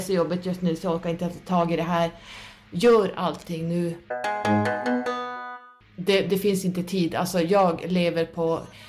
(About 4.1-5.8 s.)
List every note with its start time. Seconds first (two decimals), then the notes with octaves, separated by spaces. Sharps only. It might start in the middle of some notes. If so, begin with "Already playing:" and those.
Already playing: B2
4.24 G#3
4.45 G#2 G#3
4.65 B2
4.85 B2 B3
5.06 B3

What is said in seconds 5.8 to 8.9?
Det, det finns inte tid. Alltså jag lever på